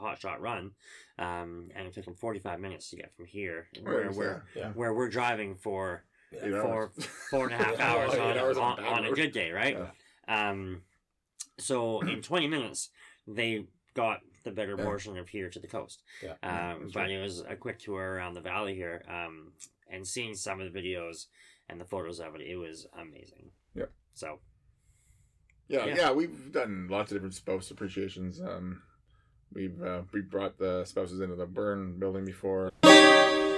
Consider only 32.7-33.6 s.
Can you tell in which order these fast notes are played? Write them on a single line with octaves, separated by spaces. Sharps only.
D#4 C#5 G4